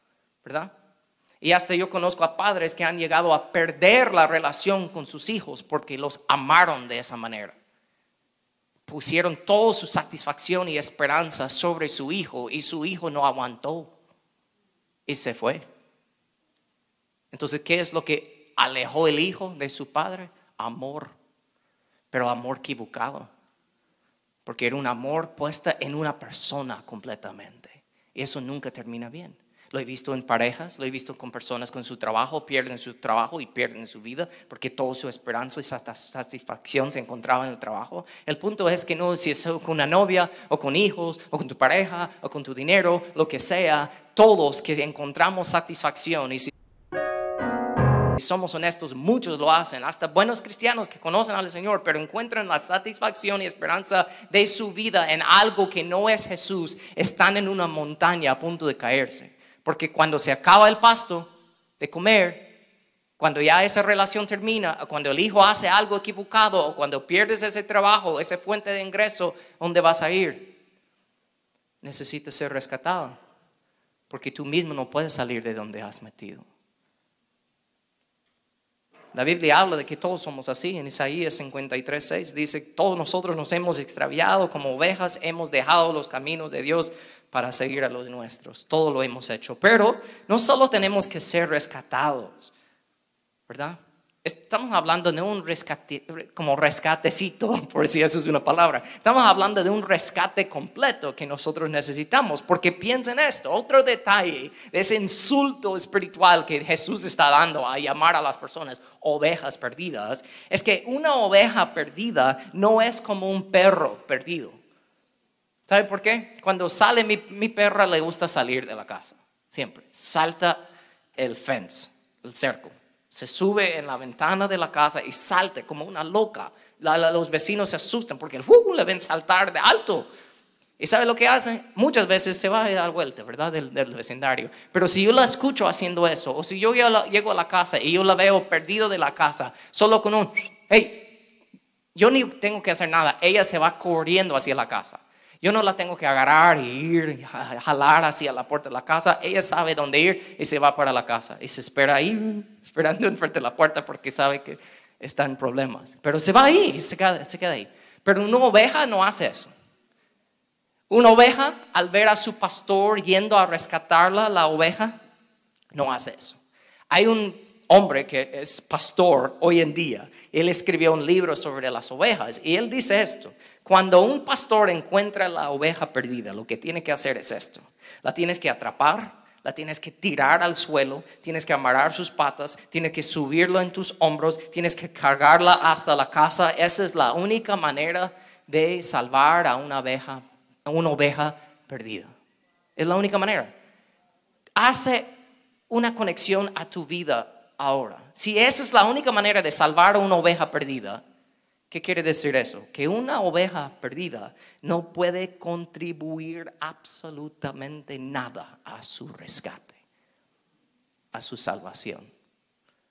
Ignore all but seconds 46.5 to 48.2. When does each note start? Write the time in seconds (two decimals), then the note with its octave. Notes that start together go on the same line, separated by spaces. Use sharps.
46.92 F#4 C#5 D#5
47.38 A#3 B3 C#4 B4 C5
47.76 A1 E2 C3 G#3